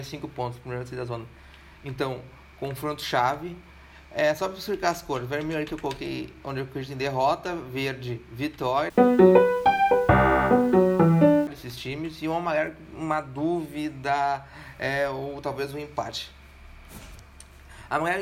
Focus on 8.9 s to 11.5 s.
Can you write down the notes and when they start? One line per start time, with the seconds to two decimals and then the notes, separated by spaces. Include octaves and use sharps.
8.98 B3
9.19 F#3
9.35 B4
9.66 G5
9.91 B4
10.09 C2
10.51 B3
10.73 F#3
10.99 E3
11.21 D4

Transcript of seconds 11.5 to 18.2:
desses times e o amarelo, uma dúvida é, ou talvez um empate. Amarelo,